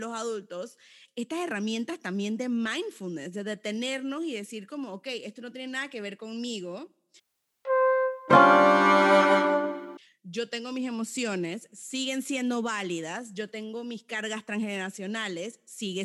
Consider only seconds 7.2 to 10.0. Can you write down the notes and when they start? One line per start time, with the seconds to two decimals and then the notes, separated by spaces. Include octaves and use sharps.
7.67 C5
8.31 G3 C#4 D4 F4 C5